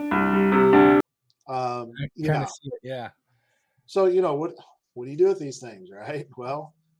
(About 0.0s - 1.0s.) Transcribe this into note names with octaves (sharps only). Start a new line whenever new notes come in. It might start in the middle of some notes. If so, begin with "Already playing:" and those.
Already playing: D4
C2
G3
C3
D2 D4